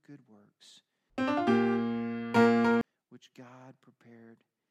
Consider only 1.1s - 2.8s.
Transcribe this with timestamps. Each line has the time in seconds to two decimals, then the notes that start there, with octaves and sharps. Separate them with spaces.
1.18 C4
1.27 D4
1.37 F4
1.47 A#2 A#3 G4
2.34 A#2 A#3 A#4
2.64 A#4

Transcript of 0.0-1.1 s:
good works,